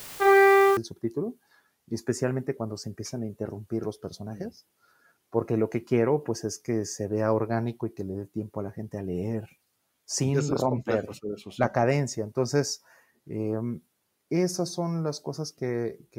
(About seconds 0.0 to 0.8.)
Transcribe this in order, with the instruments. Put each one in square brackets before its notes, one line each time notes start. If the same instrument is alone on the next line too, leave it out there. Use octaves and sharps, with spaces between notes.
[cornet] G4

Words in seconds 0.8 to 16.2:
el subtítulo. Y especialmente cuando se empiezan a interrumpir los personajes. Porque lo que quiero pues es que se vea orgánico y que le dé tiempo a la gente a leer sin romper la cadencia. Entonces, em, esas son las cosas que,